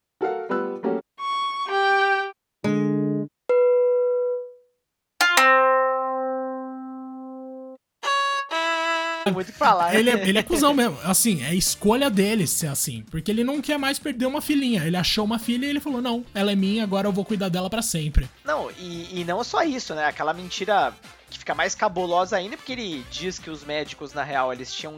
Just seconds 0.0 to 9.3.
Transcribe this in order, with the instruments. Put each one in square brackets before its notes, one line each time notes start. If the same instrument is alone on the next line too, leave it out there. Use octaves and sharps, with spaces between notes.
[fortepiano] F#4 A4 A#4 F5 F#5
G3 B3 F4 B4 E6 F#6
A3 A#3 C#4 F#4 G4 A4
[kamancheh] C#6
G4 G5
[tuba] D3 [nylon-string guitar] G#3
[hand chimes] B4
[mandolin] F4
C4
[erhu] C#5
E4